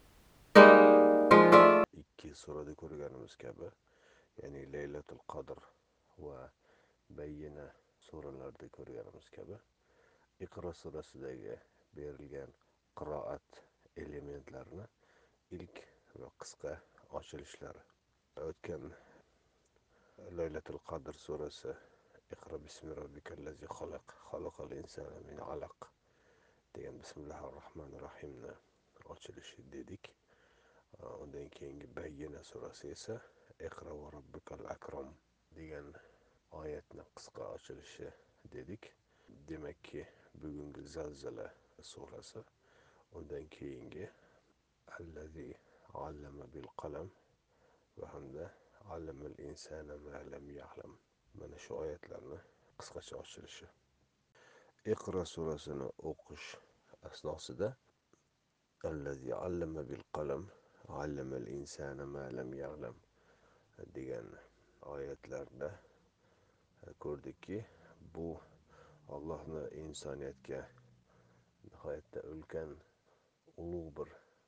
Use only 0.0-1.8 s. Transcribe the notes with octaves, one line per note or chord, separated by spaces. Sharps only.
G3 G#3 A#3 D#4
F3 G#3 F4
A3 F4 D5 E5